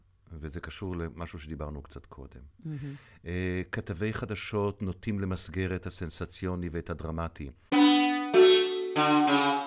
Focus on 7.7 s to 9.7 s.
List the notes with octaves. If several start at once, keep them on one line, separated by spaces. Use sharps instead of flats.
B3 D4
A3 F#4
D3
C#3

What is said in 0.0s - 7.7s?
וזה קשור למשהו שדיברנו קצת קודם. Mm-hmm. כתבי חדשות נוטים למסגר את הסנסציוני ואת הדרמטי.